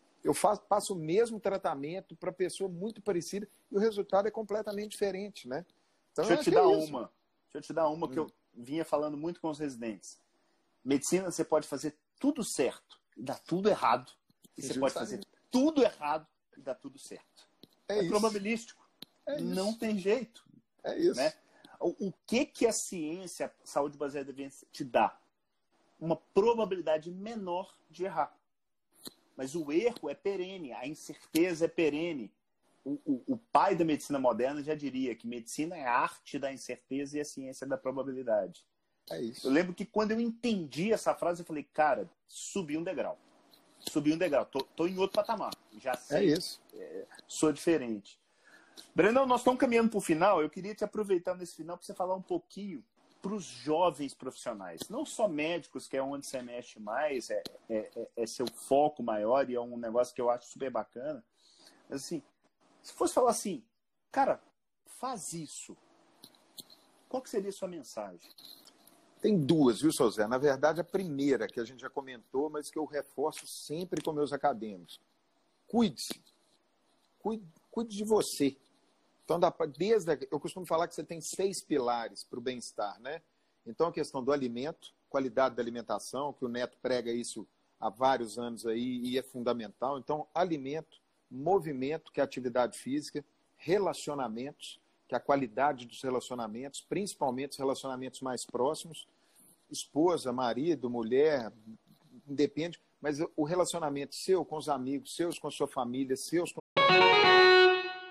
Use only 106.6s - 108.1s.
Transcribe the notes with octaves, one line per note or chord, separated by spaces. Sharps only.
C#5
F#4
A#4
G#4
F#4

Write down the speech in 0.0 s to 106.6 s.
eu faço, passo o mesmo tratamento para pessoa muito parecida e o resultado é completamente diferente, né? Então, Deixa eu te dar é uma. Deixa eu te dar uma hum. que eu vinha falando muito com os residentes. Medicina você pode fazer tudo certo e dar tudo errado. E você pode fazer tudo errado e dar tudo certo. É, é probabilístico. É Não tem jeito. É isso. Né? O, o que que a ciência, a saúde baseada em evidência, te dá? Uma probabilidade menor de errar. Mas o erro é perene, a incerteza é perene. O, o, o, pai da medicina moderna já diria que medicina é a arte da incerteza e a ciência da probabilidade. É isso. Eu lembro que quando eu entendi essa frase, eu falei, cara, subi um degrau. Subi um degrau, tô, tô em outro patamar. Já é sei. É isso. É, sou diferente. Brandão, nós estamos caminhando para o final. Eu queria te aproveitar nesse final para você falar um pouquinho para os jovens profissionais, não só médicos, que é onde você mexe mais, é, é, é, é, seu foco maior e é um negócio que eu acho super bacana. Mas assim, se fosse falar assim, cara, faz isso, qual que seria a sua mensagem? Tem duas, viu, Sozé? Na verdade, a primeira, que a gente já comentou, mas que eu reforço sempre com meus acadêmicos. Cuide-se. Cuide, cuide de você. Então, desde eu costumo falar que você tem seis pilares para o bem-estar, né? Então, a questão do alimento, qualidade da alimentação, que o Neto prega isso há vários anos aí e é fundamental. Então, alimento, movimento, que é atividade física, relacionamentos, que é a qualidade dos relacionamentos, principalmente os relacionamentos mais próximos, esposa, marido, mulher, independe, mas o relacionamento seu com os amigos, seus com a sua família, seus com